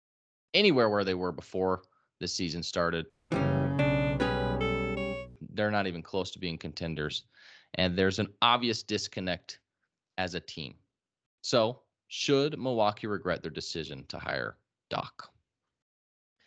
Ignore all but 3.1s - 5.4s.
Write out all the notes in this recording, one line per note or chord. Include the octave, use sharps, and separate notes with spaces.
F#1 C#3 E3 G3 C#4
B1 C#3 D4
G3 C#4 G#4 B4
A4
C#5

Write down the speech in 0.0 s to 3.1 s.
anywhere where they were before the season started.